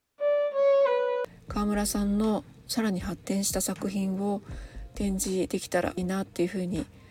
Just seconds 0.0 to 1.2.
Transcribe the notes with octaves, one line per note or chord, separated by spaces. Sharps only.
D5
C#5
B4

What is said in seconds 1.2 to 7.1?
川村さんのさらに発展した作品を展示できたらいいなっていうふうに